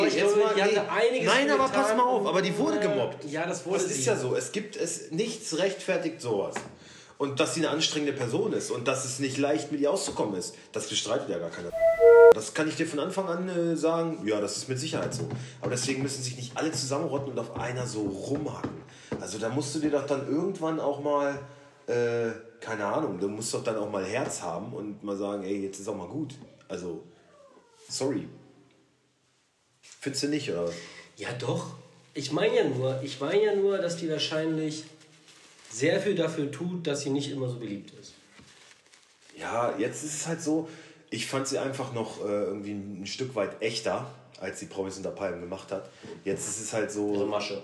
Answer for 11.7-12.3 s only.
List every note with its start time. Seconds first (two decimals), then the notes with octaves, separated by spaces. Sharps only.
11.73 E5
12.00 A#4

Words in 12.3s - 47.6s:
Das kann ich dir von Anfang an äh, sagen. Ja, das ist mit Sicherheit so. Aber deswegen müssen sich nicht alle zusammenrotten und auf einer so rumhacken. Also da musst du dir doch dann irgendwann auch mal, äh, keine Ahnung, du musst doch dann auch mal Herz haben und mal sagen, ey, jetzt ist auch mal gut. Also, sorry. Findest du nicht, oder? was? Ja, doch. Ich meine ja nur, ich meine ja nur, dass die wahrscheinlich sehr viel dafür tut, dass sie nicht immer so beliebt ist. Ja, jetzt ist es halt so, ich fand sie einfach noch äh, irgendwie ein Stück weit echter, als sie Promis unter Palmen gemacht hat. Jetzt ist es halt so, Masche.